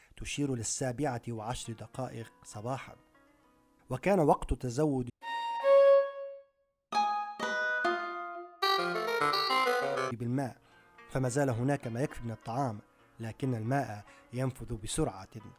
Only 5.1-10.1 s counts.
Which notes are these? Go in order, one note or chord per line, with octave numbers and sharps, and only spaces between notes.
A#5
C#5
G#5 D#6
B4 D#5
F4 D#6
G4
F3
A3
A#4
D3
G4
C4
B3
C#3
C3